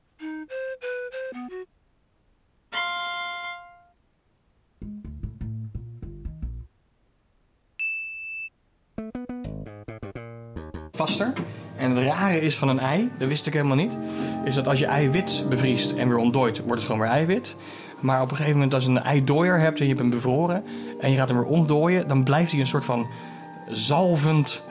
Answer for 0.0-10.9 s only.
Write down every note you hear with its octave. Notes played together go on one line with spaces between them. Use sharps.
D#4
C5
B4
C5
B3
F#4
F5 C6
G#3
D2
A2
A2
A#2
G1
D#3
A#1
E7
A3
B3
B3
G#1
G#2
A2
G2
A#2
D#2
D#2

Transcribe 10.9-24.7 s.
vaster. En het rare is van een ei, dat wist ik helemaal niet, is dat als je eiwit bevriest en weer ontdooit, wordt het gewoon weer eiwit. Maar op een gegeven moment als je een eidooier hebt en je hebt hem bevroren en je gaat hem weer ontdooien, dan blijft hij een soort van zalvend